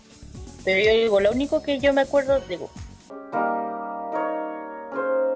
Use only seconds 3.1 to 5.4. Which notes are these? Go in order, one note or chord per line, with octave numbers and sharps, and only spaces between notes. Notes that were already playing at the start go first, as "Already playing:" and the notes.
Already playing: G#3 C#4 G4
G3 A#3 D#4 A#4
D#4 A#4 C#5
C#4 G#4 C5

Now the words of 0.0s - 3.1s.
Pero yo digo, lo único que yo me acuerdo, digo,